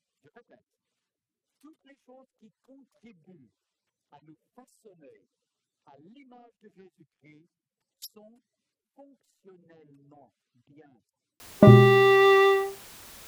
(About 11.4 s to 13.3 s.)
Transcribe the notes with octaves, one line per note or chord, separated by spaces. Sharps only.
B2 G#3 G4